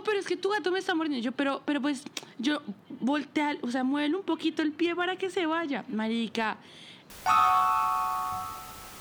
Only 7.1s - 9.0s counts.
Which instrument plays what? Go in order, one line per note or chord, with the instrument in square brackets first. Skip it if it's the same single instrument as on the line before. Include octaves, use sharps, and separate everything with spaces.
[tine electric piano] F#5 A5 C#6 D#6 E6